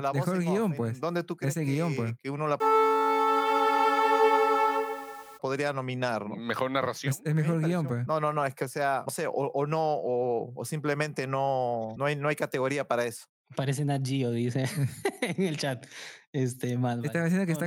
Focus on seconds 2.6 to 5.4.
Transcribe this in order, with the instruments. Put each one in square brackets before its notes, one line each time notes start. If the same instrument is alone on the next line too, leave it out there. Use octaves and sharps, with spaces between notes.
[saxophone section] C#4 A4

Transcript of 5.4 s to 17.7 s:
podría nominar? ¿no? Mejor narración. Es, es mejor Me guion, pues. No, no, no, es que o sea, o, sea, o, o no, o, o simplemente no, no, hay, no hay categoría para eso. Parece Nat Geo, dice en el chat. Este, mal. Estaba diciendo que No, está